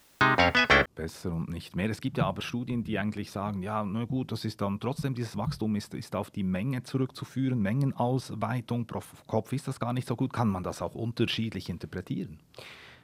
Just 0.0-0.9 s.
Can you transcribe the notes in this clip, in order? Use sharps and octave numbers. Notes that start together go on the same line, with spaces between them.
C3 G#3 D#4
F2 C4 C#4 C#5 F5
B3 E5 G#5
C#2 A3 C#4 D4 E4 G5